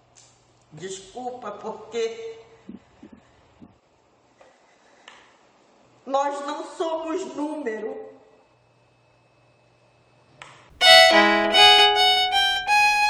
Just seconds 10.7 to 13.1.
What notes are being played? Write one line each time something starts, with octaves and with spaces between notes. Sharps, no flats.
E5 F#5
G#3 E4
G#4 F#5
F#5
G5
G#5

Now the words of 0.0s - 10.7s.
Desculpa, porque nós não somos número.